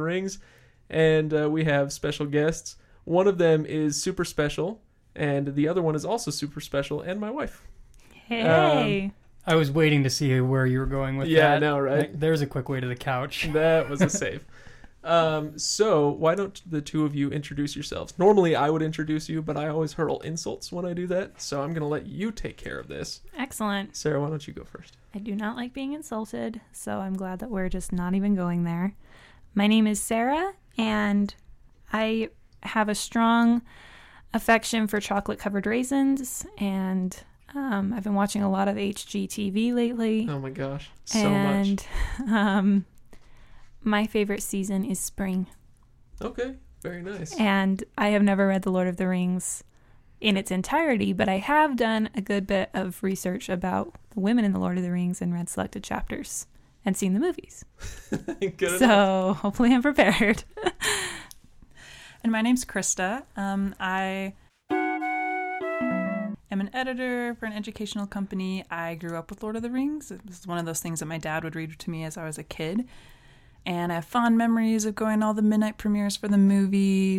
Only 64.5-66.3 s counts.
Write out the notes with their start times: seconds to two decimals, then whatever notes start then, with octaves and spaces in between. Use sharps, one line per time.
64.70 D#4 F#4 F#5
65.01 F#5
65.61 D#4 F#4 E5
65.81 B3 D#4
65.91 F#3
66.06 G#3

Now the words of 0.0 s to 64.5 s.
Rings. And uh, we have special guests. One of them is super special, and the other one is also super special, and my wife. Hey. I was waiting to see where you were going with Yeah, that. I know, right? There's a quick way to the couch. That was a save. Um, so why don't the two of you introduce yourselves? Normally I would introduce you, but I always hurl insults when I do that, so I'm gonna let you take care of this. Excellent. Sara, why don't you go first? I do not like being insulted, so I'm glad that we're just not even going there. My name is Sara, and I have a strong affection for chocolate covered raisins, and um, I've been watching a lot of HGTV lately. Oh my gosh, so much. and um, my favorite season is spring. Okay, very nice. And I have never read The Lord of the Rings in its entirety, but I have done a good bit of research about the women in The Lord of the Rings and read selected chapters and seen the movies. Good enough. So hopefully I'm prepared. And my name's Christa. Um, I